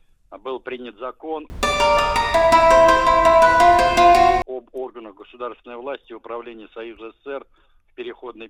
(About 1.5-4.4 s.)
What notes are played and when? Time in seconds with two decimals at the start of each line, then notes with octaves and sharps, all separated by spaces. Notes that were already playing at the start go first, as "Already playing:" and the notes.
1.63 D5
1.80 A#4
1.98 D#6
2.16 A#5
2.34 E4
2.52 E4
2.70 C5
2.88 C5
3.07 E4
3.25 E4
3.42 B4
3.60 F4
3.79 C5
3.97 F4
4.15 F#4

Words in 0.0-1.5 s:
был принят закон